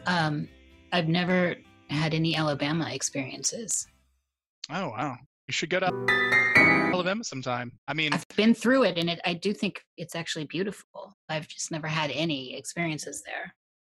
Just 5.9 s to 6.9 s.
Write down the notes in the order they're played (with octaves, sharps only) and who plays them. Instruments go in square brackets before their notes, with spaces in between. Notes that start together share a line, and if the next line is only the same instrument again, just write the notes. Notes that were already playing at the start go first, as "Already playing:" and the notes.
Already playing: [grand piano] B2 G3 B3
A6 B6
A#6 C7
G2 E3 G#3 C4 D#4 B6 C#7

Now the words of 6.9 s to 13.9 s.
Alabama sometime. I mean, I've been through it, and it, I do think it's actually beautiful. I've just never had any experiences there.